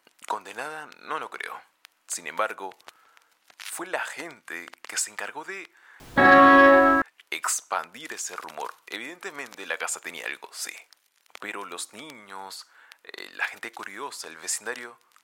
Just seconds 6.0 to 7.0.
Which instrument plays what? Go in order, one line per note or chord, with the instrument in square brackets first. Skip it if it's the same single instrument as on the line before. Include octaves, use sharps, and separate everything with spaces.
[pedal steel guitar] C#4 F#4 [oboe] E4 [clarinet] C#5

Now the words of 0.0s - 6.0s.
condenada no lo creo. Sin embargo, fue la gente que se encargó de